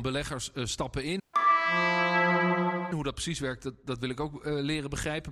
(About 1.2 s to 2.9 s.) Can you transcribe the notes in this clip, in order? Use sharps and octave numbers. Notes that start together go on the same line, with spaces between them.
E4 D6
F3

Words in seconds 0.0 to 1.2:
Beleggers eh, stappen in.